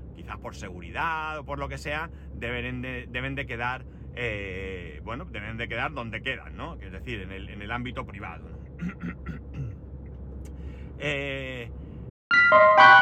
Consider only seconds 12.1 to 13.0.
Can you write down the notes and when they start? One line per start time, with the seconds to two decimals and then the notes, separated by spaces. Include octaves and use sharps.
12.31 F6 B6
12.52 D#5 C6
12.78 G5 B5 C#6 F#6 G6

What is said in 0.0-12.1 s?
quizás por seguridad o por lo que sea deben de, deben de quedar, eh, bueno, deben de quedar donde quedan, ¿no? Es decir, en el, ámbito privado. Eh,